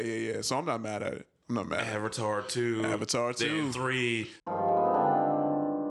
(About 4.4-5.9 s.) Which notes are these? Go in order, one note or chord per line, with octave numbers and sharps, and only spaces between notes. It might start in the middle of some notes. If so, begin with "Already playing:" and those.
G2 D#3 F3 G#3 F4
G#3
B3
C4
D3 D4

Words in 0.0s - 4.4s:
yeah, yeah. So I'm not mad at it. I'm not mad. Avatar 2. Avatar 2. Then 3,